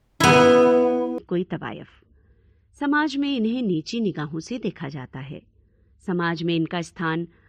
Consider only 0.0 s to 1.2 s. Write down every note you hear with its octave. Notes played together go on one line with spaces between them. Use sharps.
B3 E4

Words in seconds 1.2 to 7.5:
कोई तवायफ। समाज में इन्हें नीची निगाहों से देखा जाता है। समाज में इनका स्थान